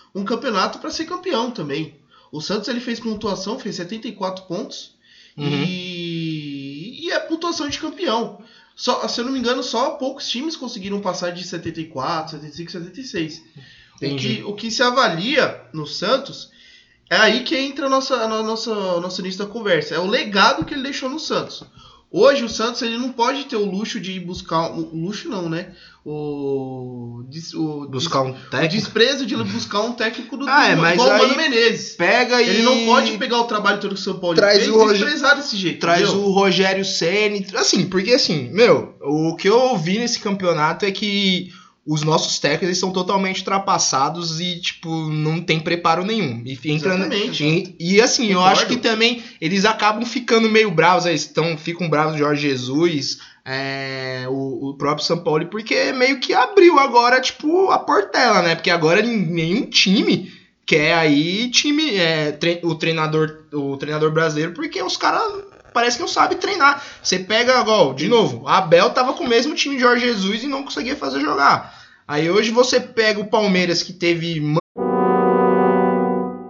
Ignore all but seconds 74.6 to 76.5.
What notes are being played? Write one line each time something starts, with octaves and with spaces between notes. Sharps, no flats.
G#1 F#3 A#3 B3 G4